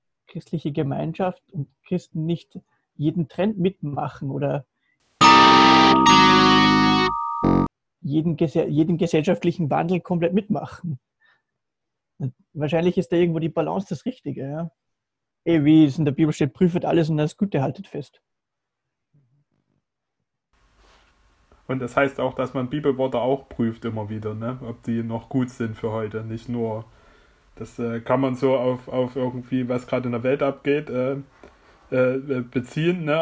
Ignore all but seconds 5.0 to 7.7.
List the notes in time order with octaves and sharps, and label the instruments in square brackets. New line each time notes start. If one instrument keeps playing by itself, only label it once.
[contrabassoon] C2 [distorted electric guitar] G3 A3 [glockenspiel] A#5 D6 D#6
[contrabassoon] G#1 [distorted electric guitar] F#4 A#5 [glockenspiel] D6
[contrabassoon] F#1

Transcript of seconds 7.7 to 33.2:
jeden, jeden gesellschaftlichen Wandel komplett mitmachen. Wahrscheinlich ist da irgendwo die Balance das Richtige. Ja? Eh, wie es in der Bibel steht, prüft alles und das Gute haltet fest. Und das heißt auch, dass man Bibelworte auch prüft immer wieder, ne? ob die noch gut sind für heute. Nicht nur, das äh, kann man so auf, auf irgendwie, was gerade in der Welt abgeht, äh, äh, beziehen, ne?